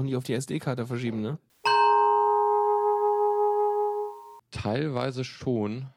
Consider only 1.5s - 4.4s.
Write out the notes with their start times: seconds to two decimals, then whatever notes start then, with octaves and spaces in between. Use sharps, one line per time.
1.66 G#4 A#5 C6 G6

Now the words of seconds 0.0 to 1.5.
nicht auf die SD-Karte verschieben, ne?